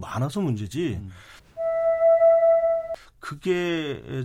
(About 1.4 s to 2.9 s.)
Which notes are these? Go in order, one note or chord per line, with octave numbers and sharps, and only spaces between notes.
E5